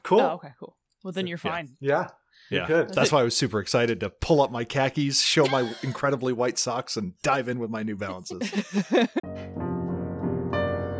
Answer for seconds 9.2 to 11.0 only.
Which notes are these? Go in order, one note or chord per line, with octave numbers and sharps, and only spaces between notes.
F#1 D#5
E2 C3 F3
F#1
E2 C3 F3
F#1 D5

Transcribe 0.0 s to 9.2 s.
Cool. Oh, okay, cool. Well, then you're fine. Yeah. You Yeah, could. that's why I was super excited to pull up my khakis, show my incredibly white socks, and dive in with my New Balances.